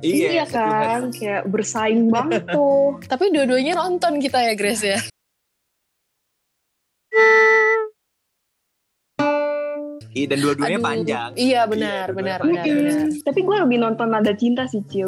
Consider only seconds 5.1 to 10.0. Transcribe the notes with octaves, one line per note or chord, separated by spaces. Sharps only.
A4 B6
D4